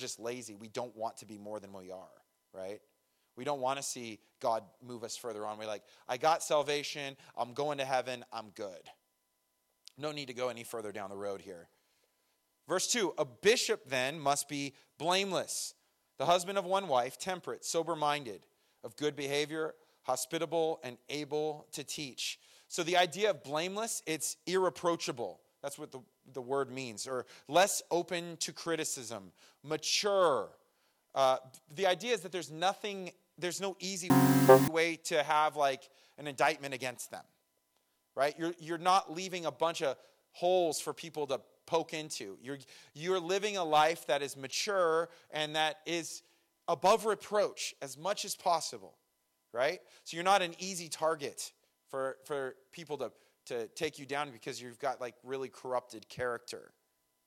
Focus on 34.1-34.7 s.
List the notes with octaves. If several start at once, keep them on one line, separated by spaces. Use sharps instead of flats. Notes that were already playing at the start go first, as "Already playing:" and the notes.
Already playing: C#3 F#3 C4
C3